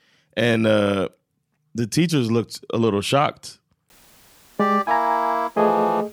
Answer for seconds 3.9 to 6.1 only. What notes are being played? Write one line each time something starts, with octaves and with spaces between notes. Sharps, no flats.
G#3 G4 D5
A#3 E4 G#5 A#5
E3 F3 A3 G#4 D#5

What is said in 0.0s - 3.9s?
And uh, the teachers looked a little shocked,